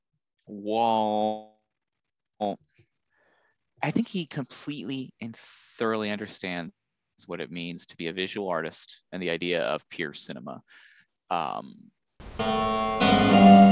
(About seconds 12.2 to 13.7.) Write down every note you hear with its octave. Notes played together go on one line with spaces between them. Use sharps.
A2
A1 G#2 B3 B4
G2 F5